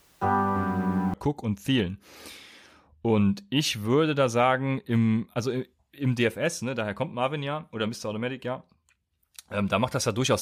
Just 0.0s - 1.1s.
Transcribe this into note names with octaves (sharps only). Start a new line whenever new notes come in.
G2 G3 B3 D4 G4
F#2